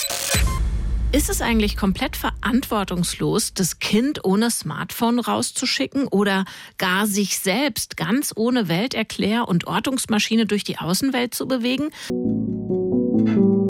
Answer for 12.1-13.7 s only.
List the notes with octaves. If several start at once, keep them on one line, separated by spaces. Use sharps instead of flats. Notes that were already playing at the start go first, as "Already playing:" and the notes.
Already playing: F#3 B3
A1
F#3
F#3
B3
A2
G3